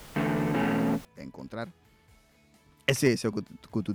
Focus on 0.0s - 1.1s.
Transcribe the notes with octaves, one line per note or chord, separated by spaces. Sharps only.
E2 D3 A3
E2 B2 A3 C#4